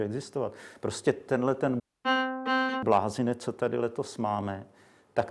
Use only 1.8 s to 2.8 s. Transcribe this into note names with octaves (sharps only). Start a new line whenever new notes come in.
C4
C4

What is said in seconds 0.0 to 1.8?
existovat. Prostě tenhle ten